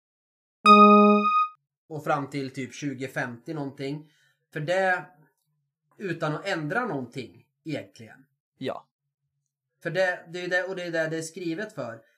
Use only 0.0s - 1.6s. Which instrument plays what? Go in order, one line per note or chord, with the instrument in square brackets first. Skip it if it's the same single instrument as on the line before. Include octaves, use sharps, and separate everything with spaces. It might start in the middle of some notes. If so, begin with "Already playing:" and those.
[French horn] G#3 [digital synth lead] D#6